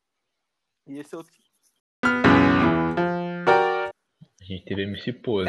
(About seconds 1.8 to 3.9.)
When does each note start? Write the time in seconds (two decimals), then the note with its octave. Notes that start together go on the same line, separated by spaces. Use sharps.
2.03 B3 F6
2.24 C#2 F#2 B2 E3 B3
2.61 E2 E3
2.97 F3
3.47 F#4 A#4 D5 G5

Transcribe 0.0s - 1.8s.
E esse é outro